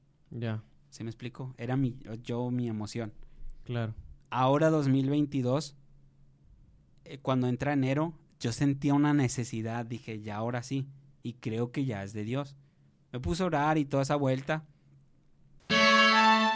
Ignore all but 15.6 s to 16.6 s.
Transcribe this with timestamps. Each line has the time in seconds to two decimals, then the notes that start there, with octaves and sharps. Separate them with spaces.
15.71 A3 C#5
16.15 A5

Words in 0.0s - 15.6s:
Ya. ¿Se me explico? Era mi, yo mi emoción. Claro. Ahora 2022, eh, cuando entra enero, yo sentía una necesidad. Dije, ya ahora sí. Y creo que ya es de Dios. Me puse a orar y toda esa vuelta.